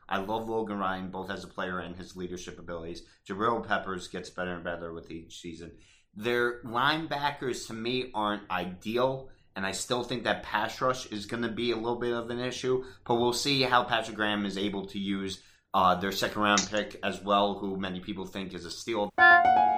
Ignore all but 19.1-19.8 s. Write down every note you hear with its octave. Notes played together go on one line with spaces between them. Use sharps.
F4 F#5
F5
F#5
G#5